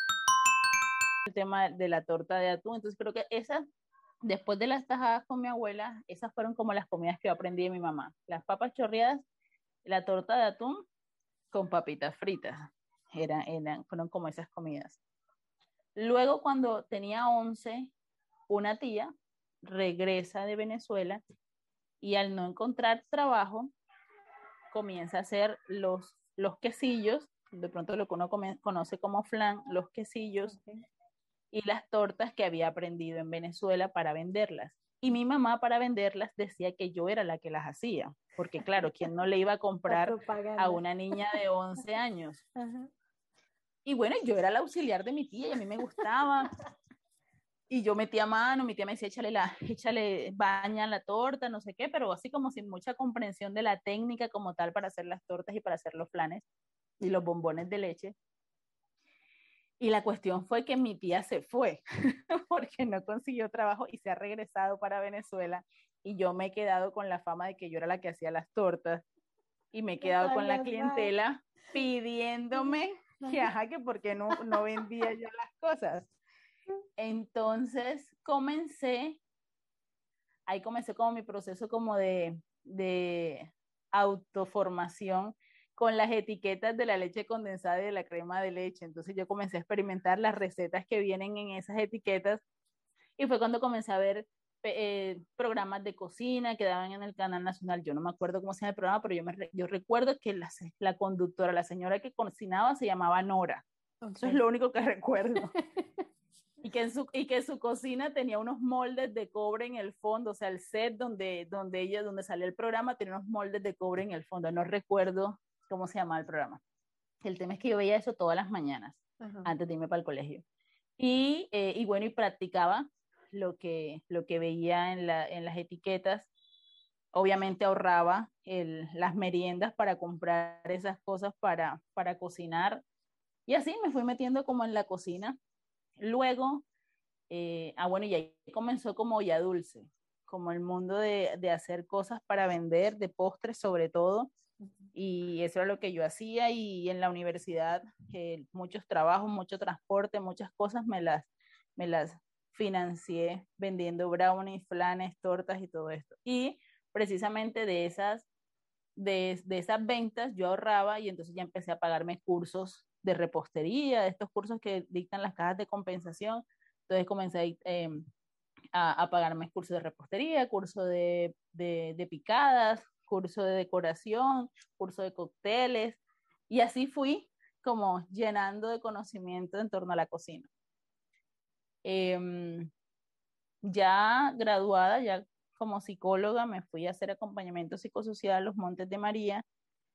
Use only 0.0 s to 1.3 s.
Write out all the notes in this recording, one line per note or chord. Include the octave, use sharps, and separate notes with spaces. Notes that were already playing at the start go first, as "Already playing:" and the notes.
Already playing: G6
E6
C6
C6 E7
G6
D7
E6
G6 E7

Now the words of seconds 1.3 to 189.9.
el tema de la torta de atún. Entonces, creo que esa después de las tajadas con mi abuela, esas fueron como las comidas que yo aprendí de mi mamá. Las papas chorreadas, la torta de atún con papitas fritas. Eran, eran, fueron como esas comidas. Luego, cuando tenía 11, una tía regresa de Venezuela y al no encontrar trabajo, comienza a hacer los, los quesillos, de pronto lo que uno conoce como flan, los quesillos, y las tortas que había aprendido en Venezuela para venderlas. Y mi mamá para venderlas decía que yo era la que las hacía, porque claro, ¿quién no le iba a comprar a una niña de 11 años? Y bueno, yo era la auxiliar de mi tía y a mí me gustaba. Y yo metía mano, mi tía me decía, échale, la, échale baña la torta, no sé qué, pero así como sin mucha comprensión de la técnica como tal para hacer las tortas y para hacer los flanes y los bombones de leche. Y la cuestión fue que mi tía se fue porque no consiguió trabajo y se ha regresado para Venezuela y yo me he quedado con la fama de que yo era la que hacía las tortas y me he quedado con la clientela pidiéndome que, ajá, que porque no, no vendía yo las cosas. Entonces comencé, ahí comencé como mi proceso como de, de autoformación con las etiquetas de la leche condensada y de la crema de leche. Entonces yo comencé a experimentar las recetas que vienen en esas etiquetas y fue cuando comencé a ver eh, programas de cocina que daban en el canal nacional. Yo no me acuerdo cómo se llama el programa, pero yo, me, yo recuerdo que la, la, conductora, la señora que cocinaba, se llamaba Nora. Eso es lo único que recuerdo. y que, en su, y que su cocina tenía unos moldes de cobre en el fondo, o sea, el set donde, donde ella, donde salió el programa, tenía unos moldes de cobre en el fondo. No recuerdo cómo se llamaba el programa. El tema es que yo veía eso todas las mañanas, antes de irme para el colegio. Y, eh, y bueno, y practicaba lo que, lo que veía en, la, en las etiquetas. Obviamente ahorraba el, las meriendas para comprar esas cosas para, para cocinar. Y así me fui metiendo como en la cocina. Luego, eh, ah, bueno, y ahí comenzó como ya dulce, como el mundo de, de hacer cosas para vender, de postres sobre todo. Y eso era lo que yo hacía y en la universidad eh, muchos trabajos, mucho transporte, muchas cosas me las, me las financié vendiendo brownies, flanes, tortas y todo esto. Y precisamente de esas, de, de esas ventas yo ahorraba y entonces ya empecé a pagarme cursos de repostería, de estos cursos que dictan las cajas de compensación. Entonces comencé em, a, a, pagarme cursos de repostería, curso de, picadas, curso de decoración, curso de cócteles, y así fui como llenando de conocimiento en torno a la cocina. Eh, ya graduada, ya como psicóloga, me fui a hacer acompañamiento psicosocial a los Montes de María